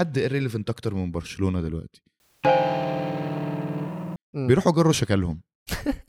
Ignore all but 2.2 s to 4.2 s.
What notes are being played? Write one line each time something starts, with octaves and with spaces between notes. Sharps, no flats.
D3 E3 F#3 D#4 C5 E5 G5 G#5